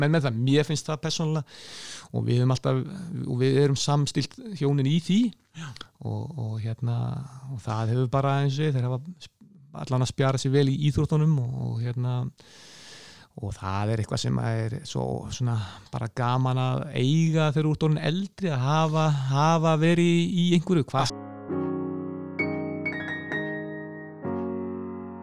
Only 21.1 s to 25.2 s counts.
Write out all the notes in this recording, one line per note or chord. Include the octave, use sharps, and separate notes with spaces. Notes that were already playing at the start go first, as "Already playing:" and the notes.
Already playing: G#2 G#3 C#4
F#2 D#3 F#3 C#4
F#2 D#3 G#3 D#4 C#7
C#7
A#6
G#6
A#6
D#3 G#3 D#4 A#6
F#2 F#3 A#3 C#4